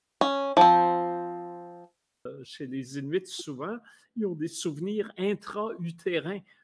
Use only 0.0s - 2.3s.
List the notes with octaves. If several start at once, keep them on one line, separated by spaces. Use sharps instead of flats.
C#4
F3 C4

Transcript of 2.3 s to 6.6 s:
chez les Inuits, souvent, ils ont des souvenirs intra-utérins